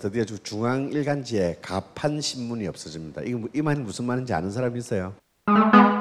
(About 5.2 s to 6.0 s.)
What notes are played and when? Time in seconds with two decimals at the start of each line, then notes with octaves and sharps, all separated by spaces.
5.48 G#3
5.56 A3
5.73 G#3 B3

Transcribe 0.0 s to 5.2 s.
드디어 주- 중앙 일간지에 가판 신문이 없어집니다. 이거 뭐- 이 말이 무슨 말인지 아는 사람 있어요?